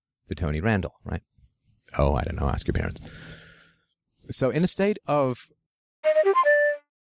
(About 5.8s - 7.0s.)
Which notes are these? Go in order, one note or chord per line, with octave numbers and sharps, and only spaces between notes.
D#5
D#5
G4
C6
D5